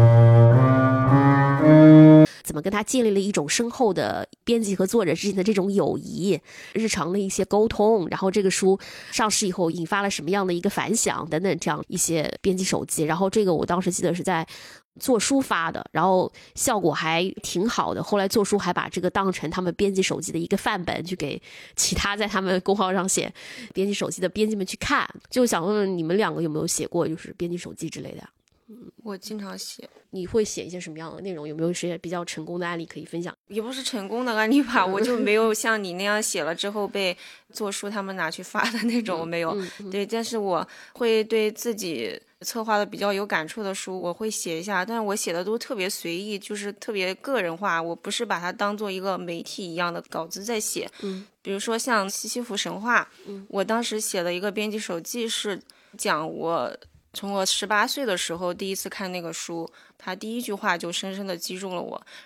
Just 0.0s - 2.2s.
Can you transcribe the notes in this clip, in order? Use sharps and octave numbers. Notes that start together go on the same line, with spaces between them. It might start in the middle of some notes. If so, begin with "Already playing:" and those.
Already playing: A#2
C3
C#3
D#3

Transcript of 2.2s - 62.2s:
怎么跟他建立了一种深厚的编辑和作者之间的这种友谊，日常的一些沟通，然后这个书上市以后引发了什么样的。一个反响等等，这样一些编辑手机，然后这个我当时记得是在做书发的，然后效果还挺好的。后来做书还把这个当成他们编辑手机的一个范本，去给其他在他们公号上写编辑手机的编辑们去看。就想问问你们两个有没有写过就是编辑手机之类的？嗯，我经常写。你会写一些什么样的内容？有没有一些比较成功的案例可以分享？也不是成功的案例吧，我就没有 像你那样写了之后被做书他们拿去发的那种，没有。对，但是我会对自己策划的比较有感触的书，我会写一下。但是我写的都特别随意，就是特别个人化。我不是把它当做一个媒体一样的稿子在写。嗯，比如说像《西西弗神话》，嗯，我当时写了一个编辑手记是讲我。从我十八岁的时候第一次看那个书，他第一句话就深深的击中了我。